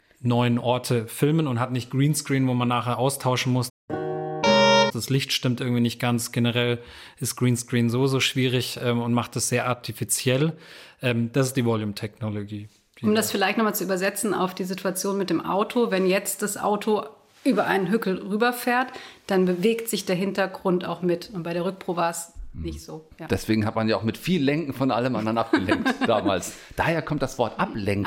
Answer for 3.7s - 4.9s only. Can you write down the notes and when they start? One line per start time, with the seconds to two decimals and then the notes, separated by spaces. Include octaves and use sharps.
3.90 D#3 F#4
4.44 C3 G#3 A#4 C#5 A5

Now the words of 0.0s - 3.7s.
neuen Orte filmen und hat nicht Greenscreen, wo man nachher austauschen muss.